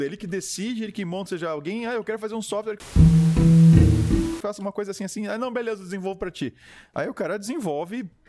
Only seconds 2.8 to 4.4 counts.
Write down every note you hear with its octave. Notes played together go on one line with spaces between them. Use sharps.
D#3 E3
E3
D#2 A2
D4 E4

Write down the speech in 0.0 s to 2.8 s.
Ele que decide, ele que monta, seja alguém, ah, eu quero fazer um software que